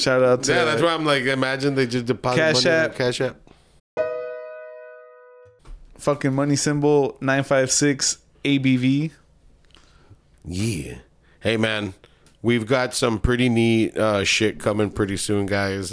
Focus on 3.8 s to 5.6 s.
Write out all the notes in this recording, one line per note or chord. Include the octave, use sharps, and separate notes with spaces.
B4 D#5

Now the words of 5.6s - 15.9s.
fucking money symbol nine five six ABV. Yeah. Hey, man, we've got some pretty neat uh, shit coming pretty soon, guys.